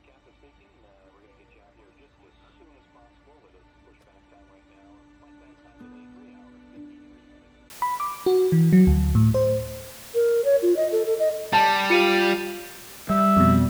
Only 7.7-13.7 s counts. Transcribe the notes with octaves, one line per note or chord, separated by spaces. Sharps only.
B5
D6
F#4
E3
F#3
D2
A2
C5
A#4
C#5
F4
D#5
A4
A4
D#5
G3 A5
F4 G4 F5 C#7 D#7
G3 E5
F2 B2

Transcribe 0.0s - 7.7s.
Captain speaking. We're going to get you out here just as soon as possible. It is pushback time right now. Flight time time today, 3 hours, 53